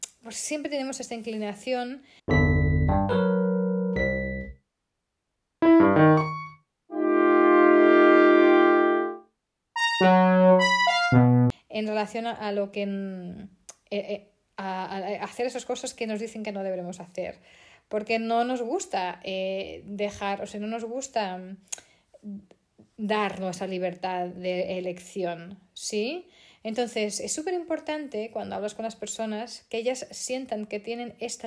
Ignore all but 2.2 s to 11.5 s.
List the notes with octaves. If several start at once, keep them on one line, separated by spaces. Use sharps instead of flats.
G1 E2 D3 B6
G2
F#3 A#4 B4
C2 B6
E4
G2
D#3
C#6
A3 D#4 F4 G4
A#5
F#3
B5
F5
B2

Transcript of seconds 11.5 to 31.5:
en relación a, lo que... Eh, eh, a hacer esas cosas que nos dicen que no deberemos hacer porque no nos gusta eh, dejar, o sea, no nos gusta mm, dar nuestra libertad de elección, ¿sí? Entonces, es súper importante cuando hablas con las personas que ellas sientan que tienen esta